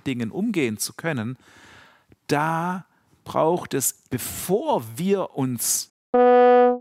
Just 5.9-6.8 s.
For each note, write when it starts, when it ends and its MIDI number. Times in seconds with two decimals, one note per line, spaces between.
6.14 6.71 59